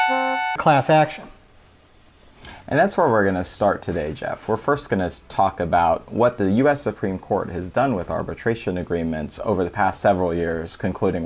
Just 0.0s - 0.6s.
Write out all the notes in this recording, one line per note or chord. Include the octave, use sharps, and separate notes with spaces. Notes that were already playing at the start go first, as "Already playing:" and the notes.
Already playing: F#5 A5
C4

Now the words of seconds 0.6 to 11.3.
class action. And that's where we're going to start today, Jeff. We're first going to talk about what the U.S. Supreme Court has done with arbitration agreements over the past several years, concluding